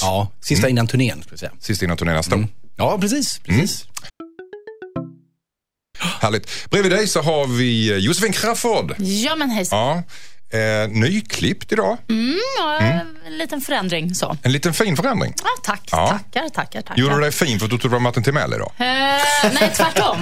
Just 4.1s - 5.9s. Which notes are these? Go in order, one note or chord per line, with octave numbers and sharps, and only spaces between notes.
E4
F#4
G#4
A4
F#4
C3 E3 C4 E4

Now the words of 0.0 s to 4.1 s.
Ja, sista innan turnén, ska säga. Sista innan turnén nästa år. Ja, precis. precis.